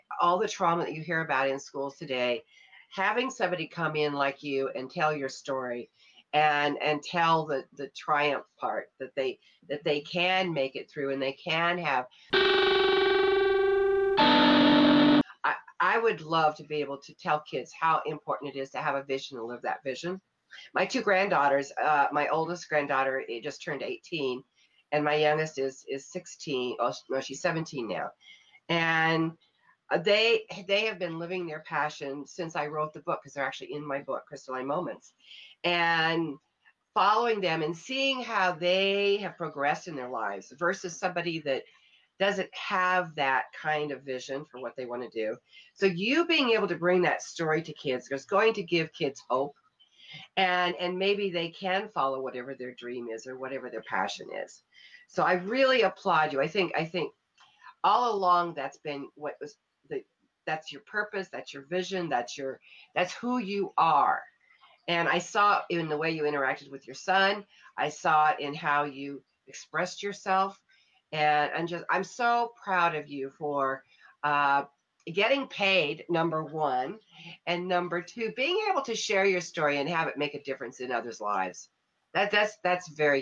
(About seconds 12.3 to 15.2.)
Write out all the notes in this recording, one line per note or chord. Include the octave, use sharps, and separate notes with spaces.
F#4 G4
D3 B3 D4 D#4 A5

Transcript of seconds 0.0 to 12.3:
all the trauma that you hear about in schools today, having somebody come in like you and tell your story and and tell the the triumph part that they that they can make it through and they can have